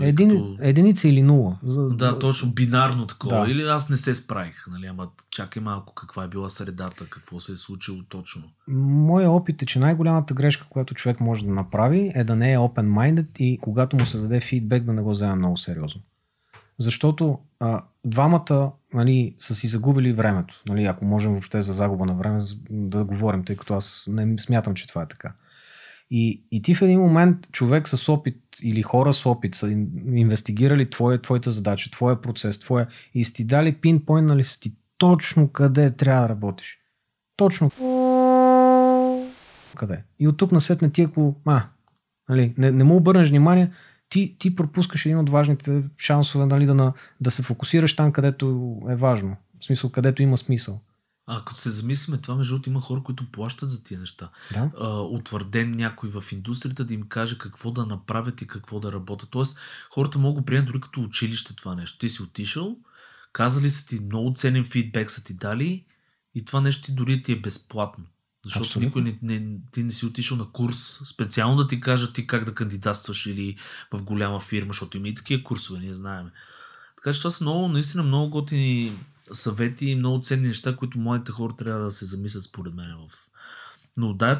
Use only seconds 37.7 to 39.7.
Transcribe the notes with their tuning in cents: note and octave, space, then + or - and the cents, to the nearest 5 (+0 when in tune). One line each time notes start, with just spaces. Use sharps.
C4 -40